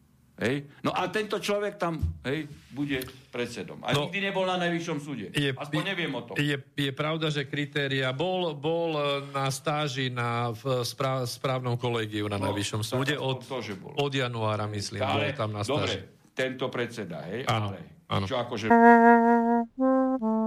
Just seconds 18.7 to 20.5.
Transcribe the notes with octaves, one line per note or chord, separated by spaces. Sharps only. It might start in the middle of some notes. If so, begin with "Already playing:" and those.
Already playing: A#3
C4
A3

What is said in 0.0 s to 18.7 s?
Hej? No a tento človek tam hej, bude predsedom. A No. nikdy nebol na najvyššom súde. Je, Aspoň neviem o tom. Je, je pravda, že kritéria bol, bol e, na stáži na, v správ, správnom kolegiu na No, najvyššom súde od, to, že bol. od januára, myslím, bol ale, tam na dobre, stáži. tento predseda, hej, ale áno. čo akože